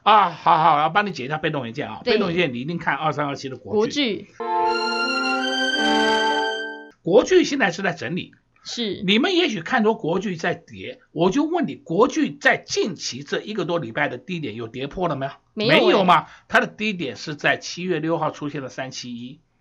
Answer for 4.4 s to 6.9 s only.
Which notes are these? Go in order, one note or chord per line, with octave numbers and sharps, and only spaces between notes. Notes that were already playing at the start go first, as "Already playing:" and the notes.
Already playing: A#3 F4 A4
F6
C4
G4
G6
A3 D4 G4